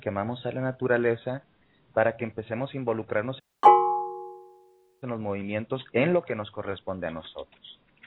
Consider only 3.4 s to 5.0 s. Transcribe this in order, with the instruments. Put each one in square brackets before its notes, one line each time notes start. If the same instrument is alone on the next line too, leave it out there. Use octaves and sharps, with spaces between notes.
[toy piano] F#4 A#4 G#5 C6 C#6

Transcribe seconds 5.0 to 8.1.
en los movimientos en lo que nos corresponde a nosotros.